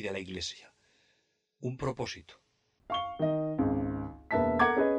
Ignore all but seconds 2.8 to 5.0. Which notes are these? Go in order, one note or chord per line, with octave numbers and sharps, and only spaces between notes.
F5 C#6 G7
D#3 D#5
G#1 C#2
E1 A#3 B4 E5 A5 B6
A4 A#4 F#5 A#5 D6 G#6
C#4 G#4 B4 D#5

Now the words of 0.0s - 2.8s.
de la Iglesia. Un propósito